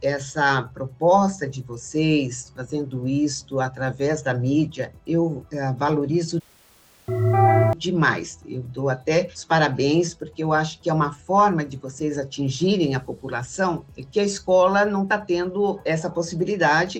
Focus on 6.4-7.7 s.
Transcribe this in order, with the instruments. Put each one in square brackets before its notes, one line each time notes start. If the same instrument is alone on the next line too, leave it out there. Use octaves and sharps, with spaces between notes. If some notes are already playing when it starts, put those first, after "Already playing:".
[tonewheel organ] A2 F#4 E5
[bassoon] G4
E4